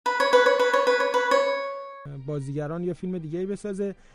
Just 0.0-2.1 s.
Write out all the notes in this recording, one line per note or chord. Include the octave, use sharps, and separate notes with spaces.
B4
C#5
B4
C#5
B4
C#5
B4
C#5
B4
C#5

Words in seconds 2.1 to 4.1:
بازیگران یه فیلم دیگه بسازه.